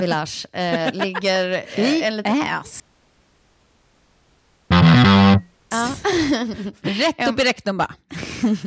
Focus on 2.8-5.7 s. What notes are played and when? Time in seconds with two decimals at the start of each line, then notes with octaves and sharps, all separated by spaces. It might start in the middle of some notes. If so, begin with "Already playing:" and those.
4.71 F2
4.82 E2
4.93 B2
5.04 G2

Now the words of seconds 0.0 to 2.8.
Village, eh, ligger eh, I en liten... ass.